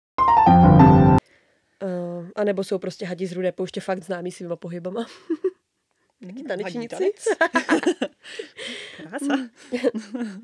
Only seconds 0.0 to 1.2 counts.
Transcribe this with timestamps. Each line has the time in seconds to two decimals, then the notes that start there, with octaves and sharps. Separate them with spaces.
0.18 C6
0.28 A#5
0.37 A5
0.46 F2 G5
0.63 G1
0.79 C3 A5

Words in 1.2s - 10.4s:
Uh, a nebo jsou prostě hadi z rudé pouště fakt známí svýma pohybama. Taky tanečníci. Krása.